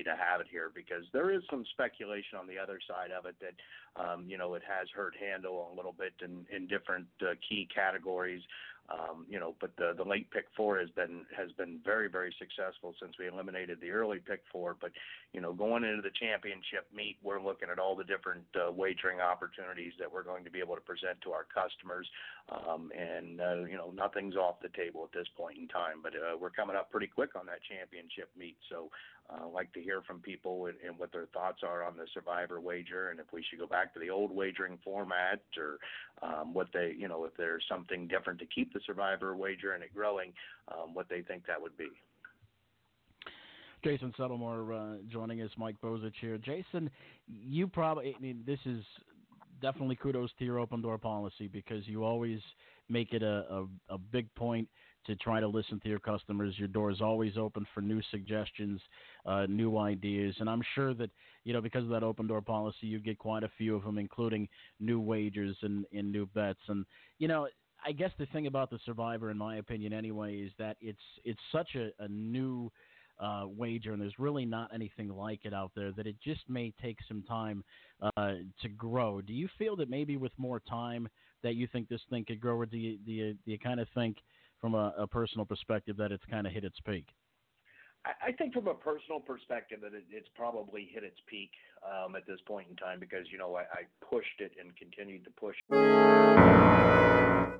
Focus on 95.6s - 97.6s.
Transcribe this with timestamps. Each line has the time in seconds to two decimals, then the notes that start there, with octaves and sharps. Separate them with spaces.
95.71 D#3 A3 C#4 G#4
96.37 A#1 F#2 D#4 A4 B4